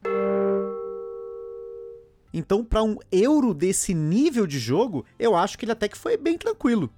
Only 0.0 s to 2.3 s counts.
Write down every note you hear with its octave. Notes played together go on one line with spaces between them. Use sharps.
G3 G4 A#4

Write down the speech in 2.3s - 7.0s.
Então, para um euro desse nível de jogo, eu acho que ele até que foi bem tranquilo.